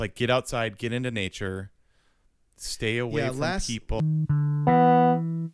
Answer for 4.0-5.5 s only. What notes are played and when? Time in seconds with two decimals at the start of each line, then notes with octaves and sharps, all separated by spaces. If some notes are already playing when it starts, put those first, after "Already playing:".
Already playing: D#3
4.29 D3
4.67 E3 B3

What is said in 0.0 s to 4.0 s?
like get outside, get into nature, stay away yeah. from Last people.